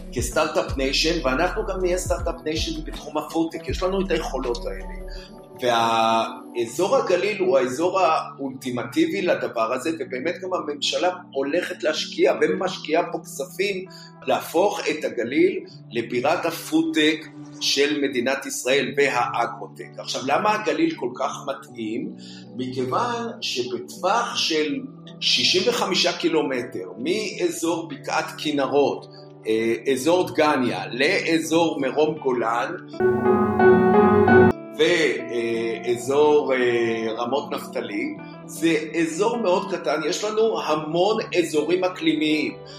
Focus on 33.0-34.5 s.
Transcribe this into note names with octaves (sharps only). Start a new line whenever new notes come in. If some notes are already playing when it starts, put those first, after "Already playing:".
Already playing: B2 A3 F#4
F#4
G#3 G#4
B2 F#3 A3 F#4
G#3 G#4
B2 F#3 A3 F#4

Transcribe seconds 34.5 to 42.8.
ואזור אה, רמות נפתלי, זה אזור מאוד קטן, יש לנו המון אזורים אקלימיים.